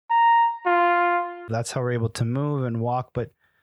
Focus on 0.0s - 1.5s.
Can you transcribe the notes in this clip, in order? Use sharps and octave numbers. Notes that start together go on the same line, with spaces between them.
A#5
F4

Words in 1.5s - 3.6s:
That's how we're able to move and walk. But